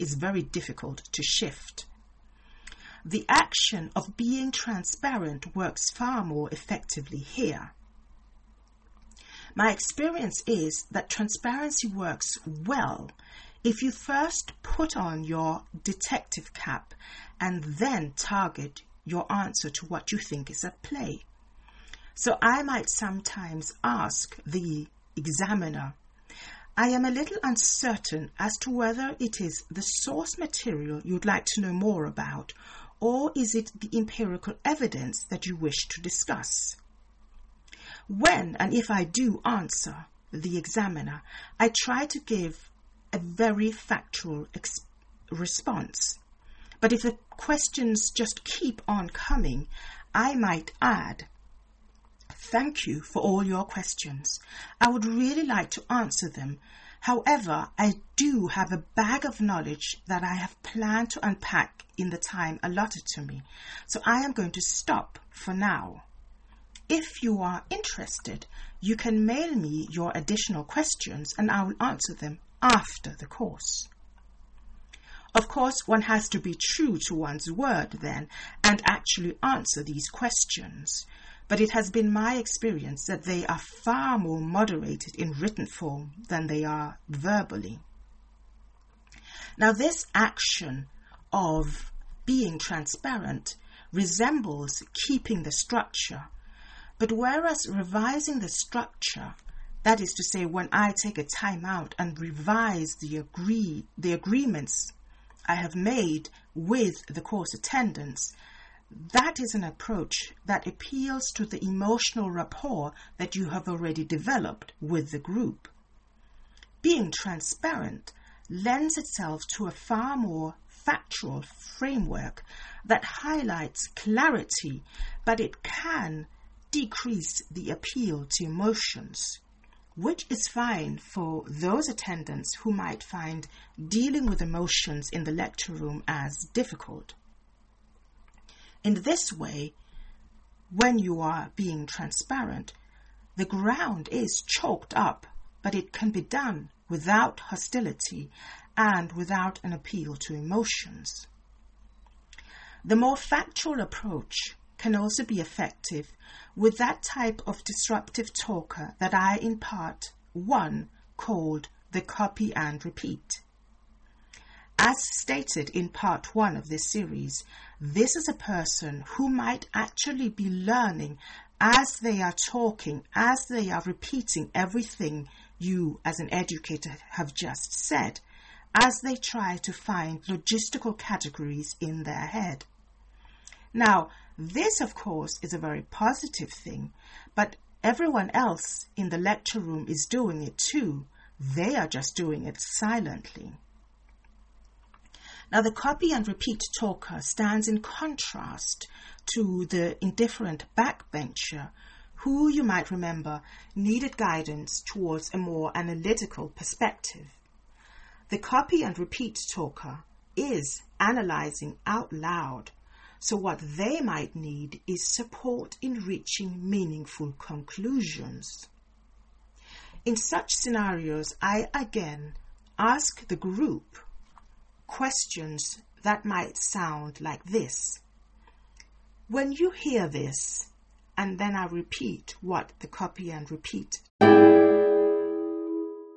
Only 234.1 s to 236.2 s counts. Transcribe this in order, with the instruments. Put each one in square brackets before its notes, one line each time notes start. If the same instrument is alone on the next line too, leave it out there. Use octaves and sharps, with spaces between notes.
[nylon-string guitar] E4 G#4 D5 E5 G5